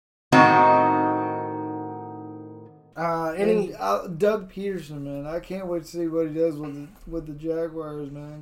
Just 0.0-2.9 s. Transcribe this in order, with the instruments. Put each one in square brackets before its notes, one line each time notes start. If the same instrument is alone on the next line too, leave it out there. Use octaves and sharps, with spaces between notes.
[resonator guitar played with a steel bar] A2 D#3 C4 D#4 F#4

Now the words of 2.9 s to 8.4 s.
Uh, any and uh, Doug Pederson, man, I can't wait to see what he does with the, with the Jaguars, man.